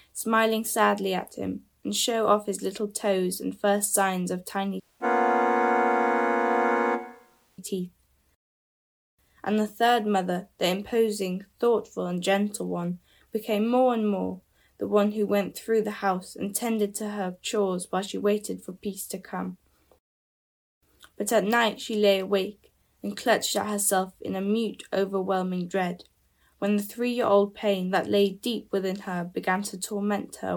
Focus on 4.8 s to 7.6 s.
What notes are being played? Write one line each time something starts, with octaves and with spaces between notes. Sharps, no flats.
A#3 B3 C#4 F4 F#5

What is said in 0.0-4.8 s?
smiling sadly at him and show off his little toes and first signs of tiny